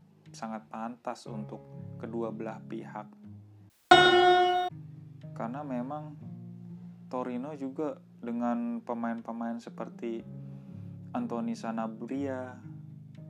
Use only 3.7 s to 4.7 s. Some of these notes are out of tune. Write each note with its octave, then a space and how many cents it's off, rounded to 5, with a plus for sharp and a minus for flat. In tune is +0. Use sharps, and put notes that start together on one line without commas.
F#4 -45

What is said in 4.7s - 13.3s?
Karena memang Torino juga dengan pemain-pemain seperti Anthony Sanabria,